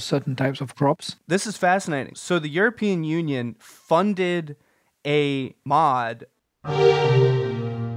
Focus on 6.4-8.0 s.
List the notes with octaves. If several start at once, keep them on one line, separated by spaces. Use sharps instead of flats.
D3 G4 A#4
C3
A#2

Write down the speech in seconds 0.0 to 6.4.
certain types of crops. This is fascinating. So the European Union funded a mod